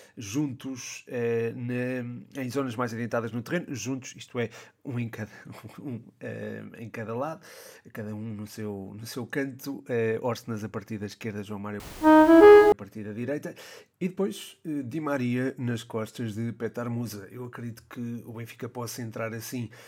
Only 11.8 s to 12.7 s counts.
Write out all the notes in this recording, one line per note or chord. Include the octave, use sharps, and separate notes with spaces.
D#4
E4
G#4